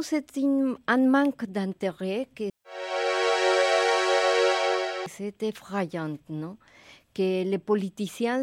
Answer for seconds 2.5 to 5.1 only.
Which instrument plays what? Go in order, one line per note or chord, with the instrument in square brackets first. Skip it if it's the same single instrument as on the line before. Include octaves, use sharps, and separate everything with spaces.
[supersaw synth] F#4 A#4 C#5 E5 G5